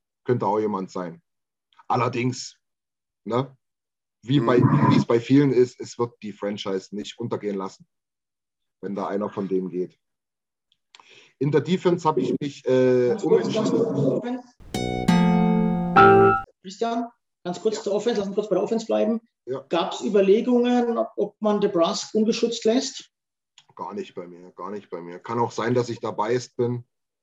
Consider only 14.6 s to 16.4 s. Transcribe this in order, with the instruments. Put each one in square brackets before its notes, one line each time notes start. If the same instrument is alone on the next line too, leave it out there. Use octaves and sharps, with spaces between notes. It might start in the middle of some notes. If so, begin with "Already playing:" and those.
[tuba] B1 [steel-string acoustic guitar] F#5
[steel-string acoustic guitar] F3 A#3 F#5 [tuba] A3
[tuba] A2 [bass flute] G4 [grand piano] G5 E6 F6